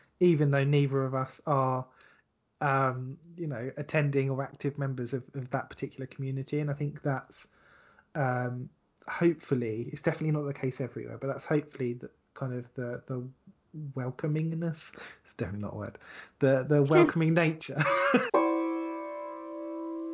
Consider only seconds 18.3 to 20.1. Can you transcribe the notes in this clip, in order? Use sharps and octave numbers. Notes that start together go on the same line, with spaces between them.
E4 C5 D5 C#6